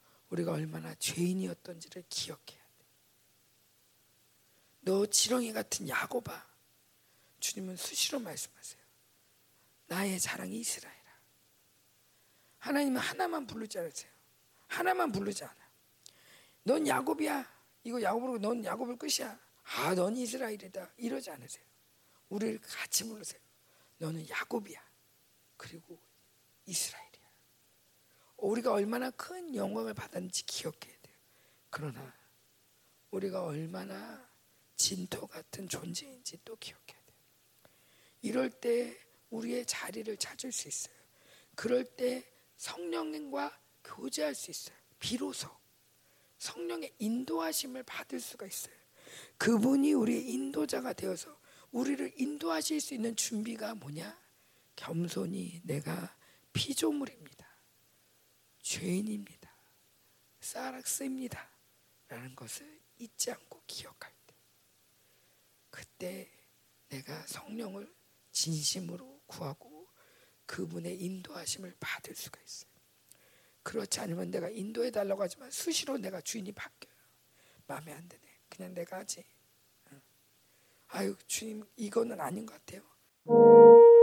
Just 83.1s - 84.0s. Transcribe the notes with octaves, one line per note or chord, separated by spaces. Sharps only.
D#3 G#3 A#3 B3 A#4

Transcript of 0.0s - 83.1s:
우리가 얼마나 죄인이었던지를 기억해야 돼. 너 지렁이 같은 야고바. 주님은 수시로 말씀하세요. 나의 자랑이 이스라엘아. 하나님은 하나만 부르지 않으세요. 하나만 부르지 않아. 넌 야곱이야. 이거 야곱으로 넌 야곱을 끝이야. 아, 넌 이스라엘이다. 이러지 않으세요. 우리를 같이 부르세요. 너는 야곱이야. 그리고 이스라엘이야. 우리가 얼마나 큰 영광을 받았는지 기억해야 돼요. 그러나 우리가 얼마나 진토 같은 존재인지 또 기억해야 돼요. 이럴 때 우리의 자리를 찾을 수 있어요. 그럴 때 성령님과 교제할 수 있어요. 비로소 성령의 인도하심을 받을 수가 있어요. 그분이 우리의 인도자가 되어서 우리를 인도하실 수 있는 준비가 뭐냐? 겸손히 내가 피조물입니다. 죄인입니다. 사락스입니다. 라는 것을 잊지 않고 기억할 때. 그때 내가 성령을 진심으로 구하고 그분의 인도하심을 받을 수가 있어요. 그렇지 않으면 내가 인도해 달라고 하지만 수시로 내가 주인이 바뀌어요. 마음에 안 드네. 그냥 내가 하지. 아유 주님 이거는 아닌 것 같아요.